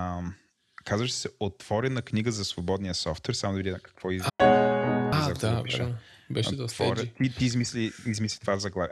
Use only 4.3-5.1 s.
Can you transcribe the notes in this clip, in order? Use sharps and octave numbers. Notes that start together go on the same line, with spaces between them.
B2 G#3 D#4 C#5 F#5
B2 G#3 D#4